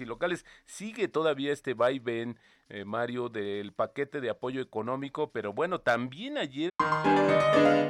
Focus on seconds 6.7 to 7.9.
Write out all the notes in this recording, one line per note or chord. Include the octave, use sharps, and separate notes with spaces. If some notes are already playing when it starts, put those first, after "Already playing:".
D#3 C6
C6
G3 B3 D4 G#5
D5
D3 D#5
D#5
G#3 B3 D4 D5
F5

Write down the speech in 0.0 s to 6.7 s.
y locales. Sigue todavía este vaivén, eh, Mario, del paquete de apoyo económico, pero bueno, también ayer